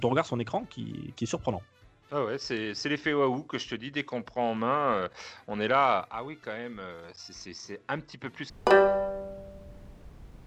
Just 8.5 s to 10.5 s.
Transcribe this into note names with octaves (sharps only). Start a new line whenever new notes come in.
G3 B4